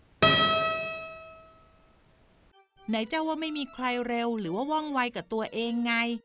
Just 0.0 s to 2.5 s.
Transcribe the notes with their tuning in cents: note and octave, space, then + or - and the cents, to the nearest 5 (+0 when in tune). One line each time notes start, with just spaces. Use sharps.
E5 -35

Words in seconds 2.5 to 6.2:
ไหนเจ้าว่าไม่มีใครเร็ว หรือว่าว่องไวกับตัวเองไง